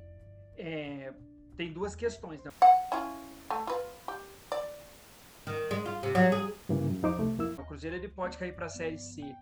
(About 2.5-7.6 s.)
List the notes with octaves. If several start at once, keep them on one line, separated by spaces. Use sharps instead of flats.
F#5
C#4 E4 F4
A3
F4 B4
G4
D5
D#3
G#3
F4
C3
F#3
G#4
G2 C#3 E3 A#3
F#2
E2 F3 D#4 C5 D6
C2 C3 A3
F2 A#3 E4 E6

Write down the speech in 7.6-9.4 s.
O Cruzeiro ele pode cair para a Série C